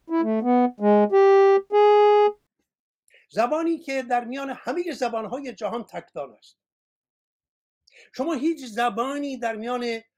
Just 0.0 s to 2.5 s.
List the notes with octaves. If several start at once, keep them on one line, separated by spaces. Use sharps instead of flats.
E4
A3
B3
G#3
G4
G#4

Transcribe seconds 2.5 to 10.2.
زبانی که در میان همه زبانهای جهان تکدان است. شما هیچ زبانی در میان